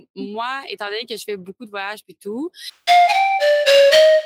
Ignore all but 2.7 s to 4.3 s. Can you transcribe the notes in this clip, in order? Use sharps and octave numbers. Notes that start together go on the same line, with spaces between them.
F5
G#5
G5
D5
C#5
D#5